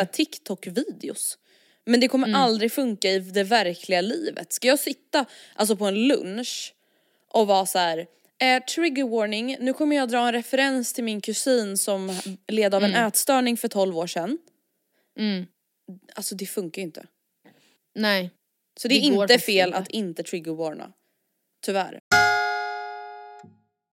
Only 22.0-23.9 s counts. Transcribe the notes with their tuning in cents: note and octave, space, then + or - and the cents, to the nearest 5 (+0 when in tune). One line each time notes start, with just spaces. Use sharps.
G#4 +0 F5 +45